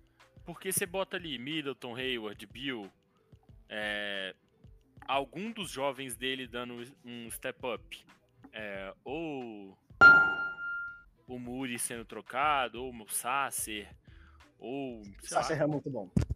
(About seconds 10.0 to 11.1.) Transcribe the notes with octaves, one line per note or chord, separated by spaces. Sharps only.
F6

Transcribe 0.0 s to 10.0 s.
porque você bota ali Middleton, Hayward, Bill, é, algum dos jovens dele dando um step up, é, ou